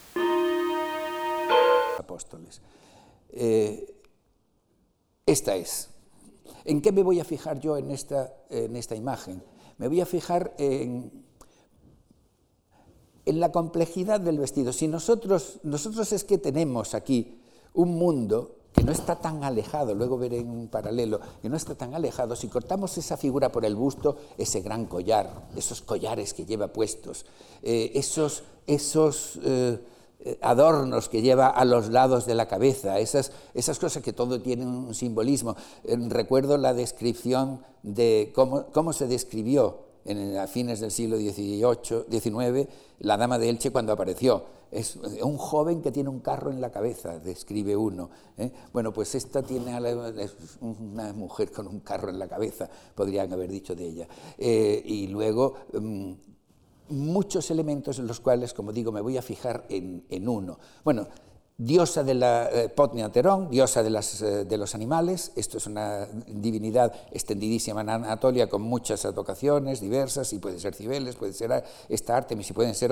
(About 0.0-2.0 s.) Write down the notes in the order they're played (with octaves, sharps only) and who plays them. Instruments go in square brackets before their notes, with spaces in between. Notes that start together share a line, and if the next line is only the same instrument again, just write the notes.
[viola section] D#4 D#5 [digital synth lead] F4
[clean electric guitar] A#4 C#5 C6 [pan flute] B4 [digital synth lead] A5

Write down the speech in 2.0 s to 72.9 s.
Apóstoles. Eh, esta es. ¿En qué me voy a fijar yo en esta, en esta imagen? Me voy a fijar en en la complejidad del vestido. Si nosotros, nosotros es que tenemos aquí un mundo que no está tan alejado, luego veré en un paralelo, que no está tan alejado, si cortamos esa figura por el busto, ese gran collar, esos collares que lleva puestos, eh, esos, esos eh, adornos que lleva a los lados de la cabeza, esas, esas cosas que todo tiene un simbolismo. Eh, recuerdo la descripción de cómo, cómo se describió en, a fines del siglo XVIII, XIX, la dama de Elche cuando apareció. Es un joven que tiene un carro en la cabeza, describe uno. ¿eh? Bueno, pues esta tiene una mujer con un carro en la cabeza, podrían haber dicho de ella. Eh, y luego mm, muchos elementos en los cuales, como digo, me voy a fijar en, en uno. Bueno, diosa de la eh, Potnia Terón, diosa de, las, eh, de, los animales. Esto es una divinidad extendidísima en Anatolia con muchas advocaciones diversas, y puede ser Cibeles, puede ser esta Artemis y pueden ser